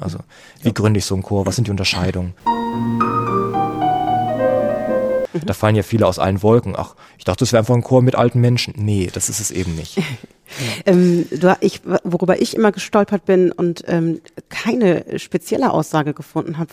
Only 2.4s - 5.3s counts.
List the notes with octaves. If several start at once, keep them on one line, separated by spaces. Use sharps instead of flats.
A#3 A#5
A#2
A#2 D#6
G3 D6
D#3 G5
D#3 F#5
A#2 F#5
D#5
C4 C5
D5
A3 D5
D#5
A3 C5
C5